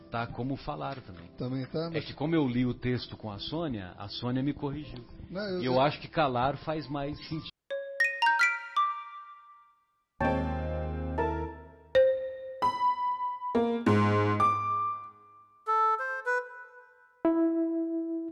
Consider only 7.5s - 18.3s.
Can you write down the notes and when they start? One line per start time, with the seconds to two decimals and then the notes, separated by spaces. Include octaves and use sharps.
7.71 C#5
8.00 A#6 D#7
8.22 A#5 G6
8.39 F6 B6 D7
8.77 D6
10.21 D#2 A#2 G#3 C4 C#5 G5 A5
11.18 E4 A4 A#4 A5
11.95 C5
12.62 B5
13.55 A#3
13.86 G#2
14.40 D6
15.67 A4
15.99 C5
16.26 B4
17.25 E4